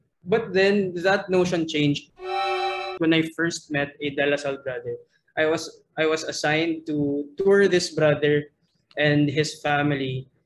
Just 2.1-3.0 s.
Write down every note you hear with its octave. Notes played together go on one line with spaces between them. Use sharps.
F#4 D5 G5 E6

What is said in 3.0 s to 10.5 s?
when I first met a De La Salle brother. I was I was assigned to tour this brother and his family